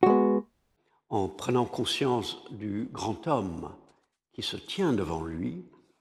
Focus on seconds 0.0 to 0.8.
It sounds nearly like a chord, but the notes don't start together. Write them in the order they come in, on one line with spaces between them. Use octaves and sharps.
F#4 G#3 B3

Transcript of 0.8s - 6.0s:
en prenant conscience du grand homme qui se tient devant lui,